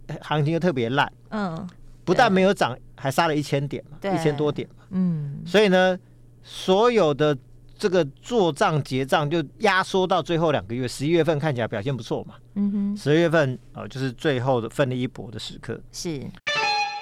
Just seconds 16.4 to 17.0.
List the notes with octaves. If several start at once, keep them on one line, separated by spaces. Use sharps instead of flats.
D5
A4
G#5